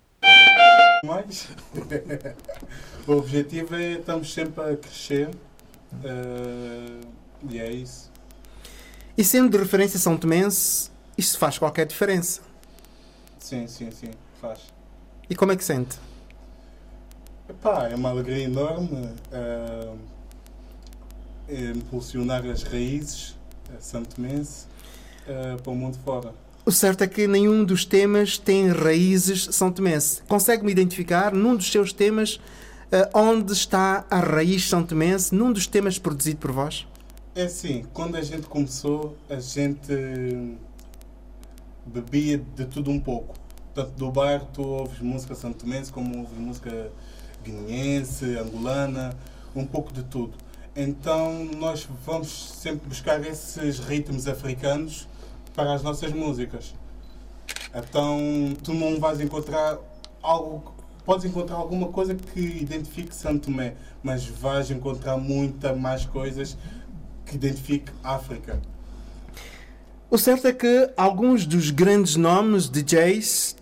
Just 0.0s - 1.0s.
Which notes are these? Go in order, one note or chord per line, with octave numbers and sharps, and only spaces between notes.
G5
F5